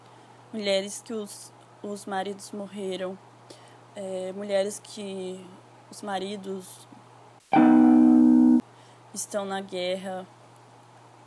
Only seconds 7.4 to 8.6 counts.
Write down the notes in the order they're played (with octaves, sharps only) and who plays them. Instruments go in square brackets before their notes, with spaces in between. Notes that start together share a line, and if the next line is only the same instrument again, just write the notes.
[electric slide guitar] B3 D#4 F#5 G5